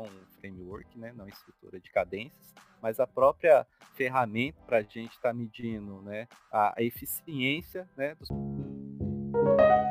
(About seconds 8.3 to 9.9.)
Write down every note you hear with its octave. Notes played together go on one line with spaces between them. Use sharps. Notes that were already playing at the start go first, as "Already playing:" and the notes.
Already playing: C#2
C#3 G#3
C#2
A#4
C#3 G#3 C#5
D#5
F#5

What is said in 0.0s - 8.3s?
um framework, né, não estrutura de cadências, mas a própria ferramenta para a gente estar tá medindo né, a, a eficiência né, dos